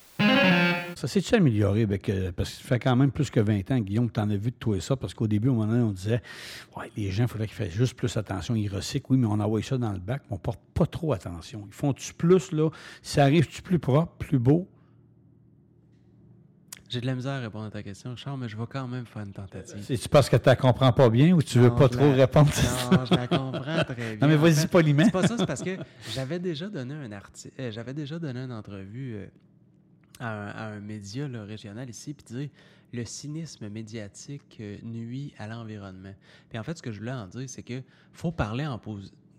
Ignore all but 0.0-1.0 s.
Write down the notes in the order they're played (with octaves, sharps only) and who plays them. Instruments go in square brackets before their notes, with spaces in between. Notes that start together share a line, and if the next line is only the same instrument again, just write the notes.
[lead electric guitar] G#3
C4
C#4
F#3
F3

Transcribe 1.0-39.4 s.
Ça s'est-tu amélioré? Avec, euh, parce que ça fait quand même plus que 20 ans, Guillaume, tu en as vu de toi ça, parce qu'au début, au moment donné, on disait, ouais, les gens, il faudrait qu'ils fassent juste plus attention. Ils recyclent, oui, mais on envoie ça dans le bac, mais on porte pas trop attention. Ils font-tu plus, là? Ça arrive-tu plus propre, plus beau? J'ai de la misère à répondre à ta question, Charles, mais je vais quand même faire une tentative. C'est-tu parce que tu la comprends pas bien ou tu veux Non, pas je trop la- répondre? Non, je la comprends très bien. Non, mais vas-y poliment. C'est pas ça, c'est parce que j'avais déjà donné un article, j'avais déjà donné une entrevue euh, à, un, à un média là, régional ici, puis dire le cynisme médiatique euh, nuit à l'environnement. Puis en fait, ce que je voulais en dire, c'est que faut parler en pos-